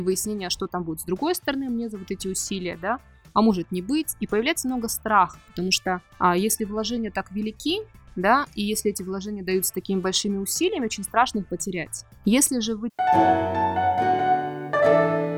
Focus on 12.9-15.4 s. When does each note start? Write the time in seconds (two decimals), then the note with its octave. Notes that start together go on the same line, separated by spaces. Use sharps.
12.99 F#5
13.07 A5
13.12 F#2 F#3 B3 E4 F#5
13.55 A5
13.76 F#5
13.98 D3 B3 F#4 F#5
14.19 F#5
14.73 D5
14.82 E3 D4 A4 E5